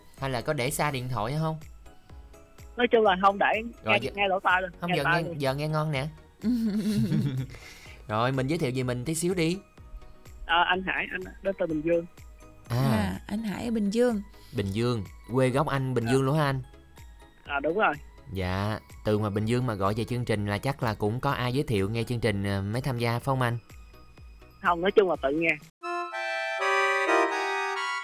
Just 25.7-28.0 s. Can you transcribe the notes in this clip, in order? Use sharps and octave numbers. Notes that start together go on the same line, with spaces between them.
F4 E6
E5 G5 A5
G4 C#5 D5 B5 D#6
E4 F4 G4 A#4 D#5 D#6
G4 F#5 G#5 A#5 D#6
B5 C#6 F6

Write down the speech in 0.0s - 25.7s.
Hay là có để xa điện thoại hay không? Nói chung là không để Rồi, nghe, giờ- nghe lỗ tai luôn. Không nghe giờ nghe luôn. giờ nghe ngon nè. Rồi mình giới thiệu về mình tí xíu đi. À, anh Hải, anh đến từ Bình Dương. À, À, anh Hải ở Bình Dương. Bình Dương, quê gốc anh Bình Dương luôn hả anh? À, đúng rồi. Dạ, từ mà Bình Dương mà gọi về chương trình là chắc là cũng có ai giới thiệu nghe chương trình à, mới tham gia phải không anh? Không, nói chung là tự nghe.